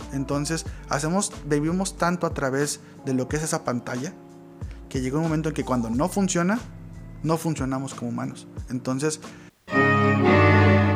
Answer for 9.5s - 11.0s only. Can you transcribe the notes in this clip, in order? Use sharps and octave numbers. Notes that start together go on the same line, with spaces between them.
G#2 C#3 D#5
G2 D3 D#3 G#3 D4 F#4